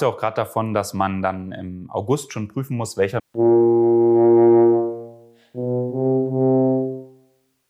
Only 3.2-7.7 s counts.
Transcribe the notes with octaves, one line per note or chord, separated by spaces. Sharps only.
A#2
B2
C3
C3